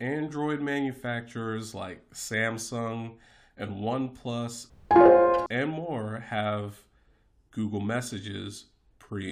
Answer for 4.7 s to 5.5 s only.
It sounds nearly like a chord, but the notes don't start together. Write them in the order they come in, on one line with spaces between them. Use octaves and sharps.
G#5 F4 C#5 C5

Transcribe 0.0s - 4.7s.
Android manufacturers like Samsung and OnePlus